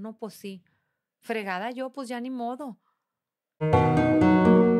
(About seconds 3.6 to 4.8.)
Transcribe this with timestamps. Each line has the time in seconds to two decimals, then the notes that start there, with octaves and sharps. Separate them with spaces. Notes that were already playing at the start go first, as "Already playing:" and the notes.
Already playing: D#3
3.73 B2
3.97 D#4
4.21 F#3
4.45 A#3